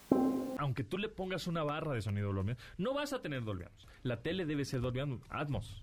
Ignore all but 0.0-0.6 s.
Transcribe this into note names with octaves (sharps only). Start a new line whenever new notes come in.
C4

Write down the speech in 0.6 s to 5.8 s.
Aunque tú le pongas una barra de sonido Dolby Atmos, no vas a tener Dolby Atmos. La tele debe ser Dolby Atmos.